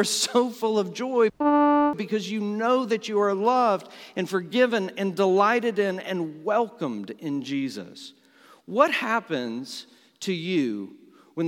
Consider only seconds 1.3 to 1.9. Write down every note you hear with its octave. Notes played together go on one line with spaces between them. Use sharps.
D4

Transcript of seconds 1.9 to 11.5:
because you know that you are loved and forgiven and delighted in and welcomed in Jesus. What happens to you when